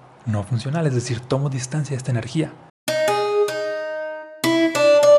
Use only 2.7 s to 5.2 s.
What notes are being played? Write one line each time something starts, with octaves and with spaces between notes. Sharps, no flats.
D#4
G#4
D#4
E4
D4
D5